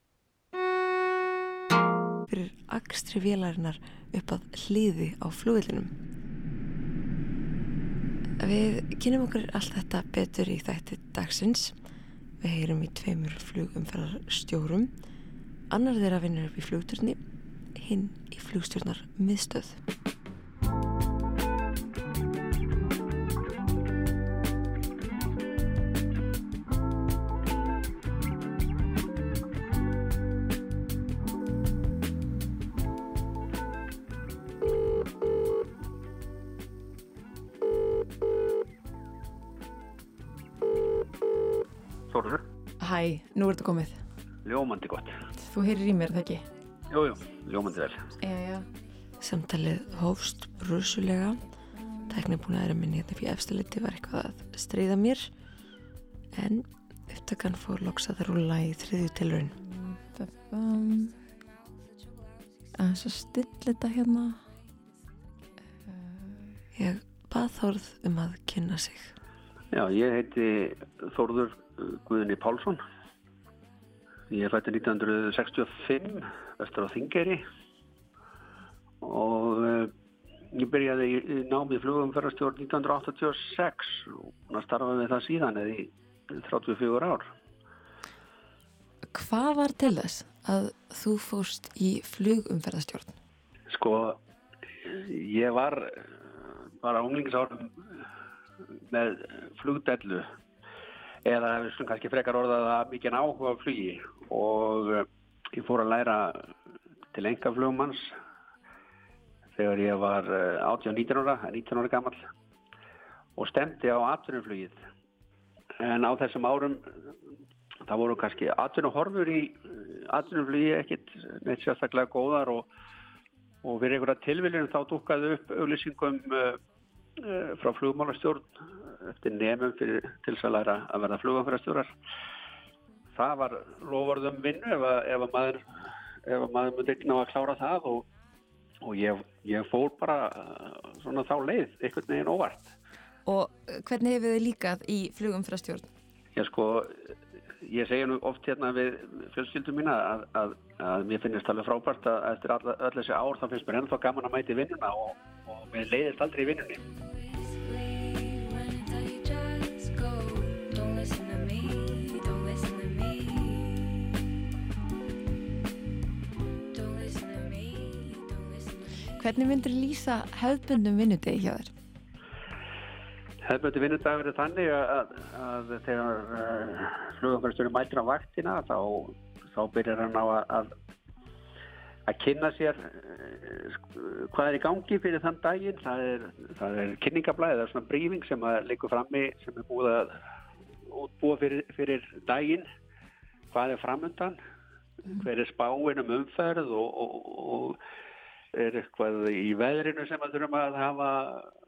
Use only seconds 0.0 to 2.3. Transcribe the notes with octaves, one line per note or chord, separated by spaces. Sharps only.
F#4
F3 G#3 A#3